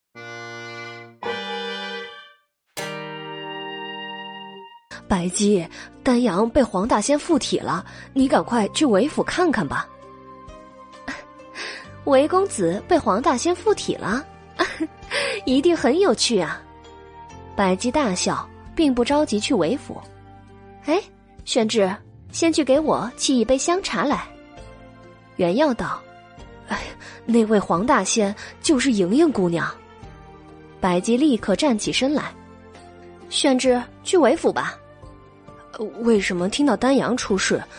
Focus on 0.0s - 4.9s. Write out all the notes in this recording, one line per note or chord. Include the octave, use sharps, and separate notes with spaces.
A#2 D4
G3 A#4 B4 D5 G#5 G6
D#3 G3 A#5